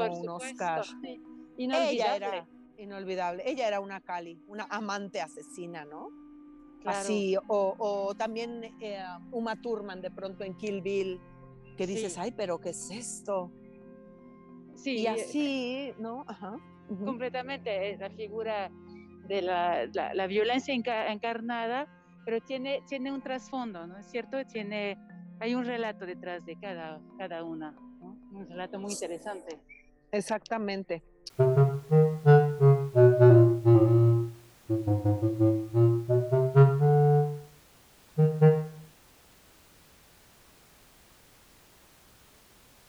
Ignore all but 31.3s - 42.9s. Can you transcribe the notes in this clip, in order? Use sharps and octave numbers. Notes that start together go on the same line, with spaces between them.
C3
C#3
D#3
D3
C#3
B2
B2
A#2
A#2
A2
A#2
A2
G#2
G#2
A2
A2
A#2
B2
C3
C#3
D3
D#3
D#3